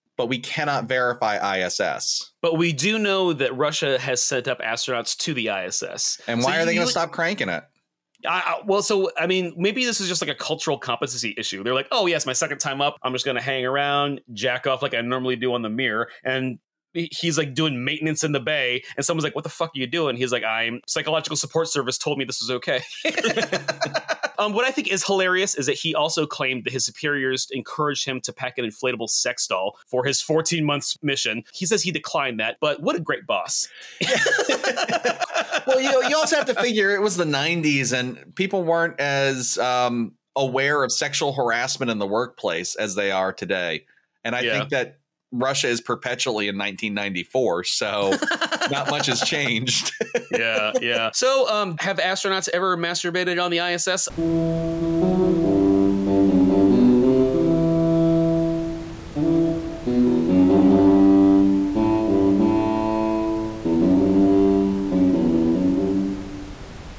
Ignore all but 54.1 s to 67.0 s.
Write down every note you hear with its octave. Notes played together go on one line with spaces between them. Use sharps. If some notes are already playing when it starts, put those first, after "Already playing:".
E3
E3
F#3
E3
G2
G2
F#2
G2
B2
C3
E3
D3
E3
B2
E2
F#2
G2
F#2
G2
A2
G2
A2
E2
F#2
G2
G2
F#2
E2
E2
F#2
G2